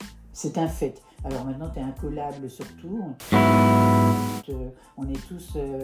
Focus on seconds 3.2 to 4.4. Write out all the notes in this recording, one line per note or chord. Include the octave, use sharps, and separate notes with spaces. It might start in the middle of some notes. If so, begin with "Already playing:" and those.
G#2 F#3 B3 E4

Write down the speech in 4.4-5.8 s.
On, on est tous,